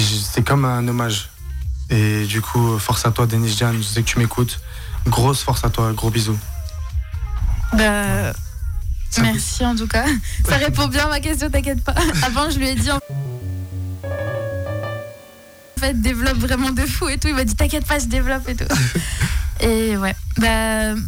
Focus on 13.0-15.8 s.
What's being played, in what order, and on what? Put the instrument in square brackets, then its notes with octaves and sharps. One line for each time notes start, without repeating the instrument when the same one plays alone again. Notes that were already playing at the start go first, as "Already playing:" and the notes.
Already playing: [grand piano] D5
[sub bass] C#3
B2
F#2
F#2
[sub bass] F#2 [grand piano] C#5
[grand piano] D5
[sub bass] G#2 [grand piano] C#5
[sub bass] B2 [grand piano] D5
[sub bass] A2 [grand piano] C#5
[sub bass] F#2
[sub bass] G#2 [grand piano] D5
[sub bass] A2 [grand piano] D5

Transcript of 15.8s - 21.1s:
fait, développe vraiment de fou et tout. Il m'a dit, t'inquiète pas, je développe et tout. Et ouais, bah,